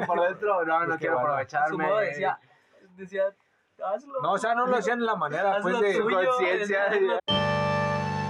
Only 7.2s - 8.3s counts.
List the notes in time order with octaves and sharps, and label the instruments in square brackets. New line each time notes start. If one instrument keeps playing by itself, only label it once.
[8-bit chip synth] D2 G2 A5 [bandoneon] D5 [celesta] G7